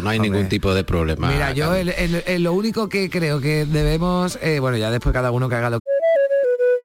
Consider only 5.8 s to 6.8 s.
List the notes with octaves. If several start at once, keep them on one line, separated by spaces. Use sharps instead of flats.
C#5
E5
C#5
C#5
B4
B4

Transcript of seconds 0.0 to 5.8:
No hay ningún tipo de problema. Mira, yo lo único que creo que debemos, eh, bueno, ya después cada uno que haga lo